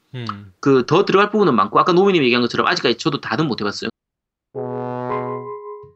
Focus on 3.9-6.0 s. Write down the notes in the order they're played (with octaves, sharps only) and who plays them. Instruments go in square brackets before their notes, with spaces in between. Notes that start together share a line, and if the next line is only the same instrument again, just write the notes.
[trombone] B2 [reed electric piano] G#4
[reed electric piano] G#4 B5 C6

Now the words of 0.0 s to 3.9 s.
음. 그더 들어갈 부분은 많고 아까 노우미님 얘기한 것처럼 아직까지 저도 다는 못 해봤어요.